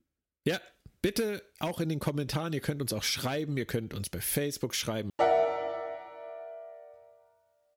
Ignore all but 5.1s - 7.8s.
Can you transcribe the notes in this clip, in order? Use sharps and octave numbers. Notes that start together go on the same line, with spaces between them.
A#4 D5 E5 F#5